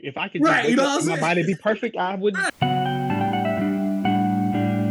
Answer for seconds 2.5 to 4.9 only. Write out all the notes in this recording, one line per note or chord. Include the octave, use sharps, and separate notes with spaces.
C#3 F#3 B3 F#5
G5
A2 G3 D4 A5
G5
F#5
E5
A2 G3 D4
A2 G3 D4 F#5
A2 G3 D4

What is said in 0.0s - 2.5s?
If I could, right? You know, what I'm my body be perfect, I would right.